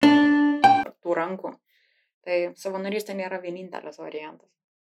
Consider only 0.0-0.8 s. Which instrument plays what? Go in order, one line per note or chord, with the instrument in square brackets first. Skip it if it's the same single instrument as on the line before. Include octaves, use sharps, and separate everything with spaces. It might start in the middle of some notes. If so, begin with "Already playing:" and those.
[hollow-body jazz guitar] D4
G5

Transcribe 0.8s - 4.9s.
tų rankų. Tai savanorystė nėra vienintelis variantas.